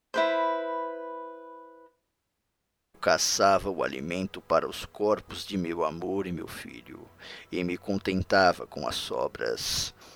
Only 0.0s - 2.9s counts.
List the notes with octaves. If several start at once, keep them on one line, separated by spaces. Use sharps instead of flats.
E4 B4 C5